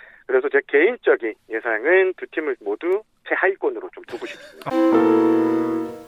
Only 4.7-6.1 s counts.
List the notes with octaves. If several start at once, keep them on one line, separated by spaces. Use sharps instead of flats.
C4 E4
B2 A#3 A4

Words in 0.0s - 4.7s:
그래서 제 개인적인 예상은 두 팀을 모두 최하위권으로 좀 두고 싶습니다.